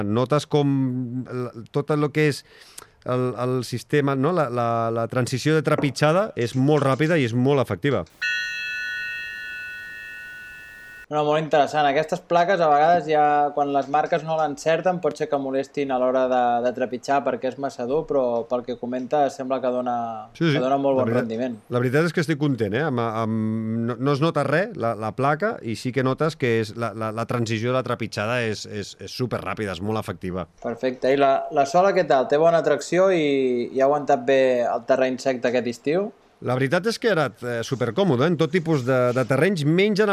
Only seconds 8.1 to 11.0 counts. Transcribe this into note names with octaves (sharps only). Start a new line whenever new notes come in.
F#6 A6 A#6 E7 F7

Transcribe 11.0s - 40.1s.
No, molt interessant. Aquestes plaques a vegades ja, quan les marques no l'encerten, pot ser que molestin a l'hora de, de trepitjar perquè és massa dur, però pel que comenta sembla que dona, sí, sí. que dona molt la bon veritat, rendiment. La veritat és que estic content, eh? Amb, amb, no, no es nota res, la, la placa, i sí que notes que és la, la, la transició de la trepitjada és, és, és super ràpida, és molt efectiva. Perfecte. I la, la sola què tal? Té bona tracció i, i ha aguantat bé el terreny sec d'aquest estiu? La veritat és que era eh, supercòmode en tot tipus de, de terrenys, menys en